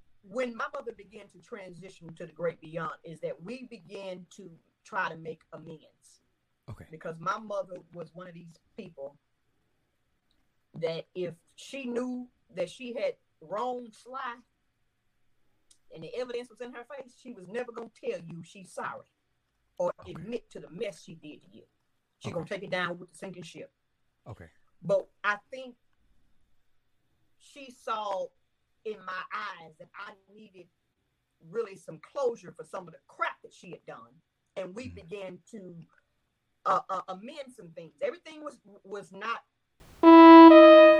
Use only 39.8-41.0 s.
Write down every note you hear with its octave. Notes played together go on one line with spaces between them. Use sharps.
E4
D#5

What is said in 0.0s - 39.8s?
when my mother began to transition to the great beyond is that we began to try to make amends Okay. because my mother was one of these people that if she knew that she had wrong sly and the evidence was in her face, she was never gonna tell you she's sorry or Okay. admit to the mess she did to you. She Okay. gonna take it down with the sinking ship. Okay. But I think she saw in my eyes that I needed really some closure for some of the crap that she had done, and we Mhm. began to uh, uh, amend some things. Everything was was not,